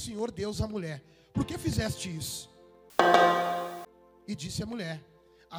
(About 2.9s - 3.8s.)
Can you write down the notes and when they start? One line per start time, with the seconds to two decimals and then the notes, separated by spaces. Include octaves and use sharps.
2.99 F3
3.14 F3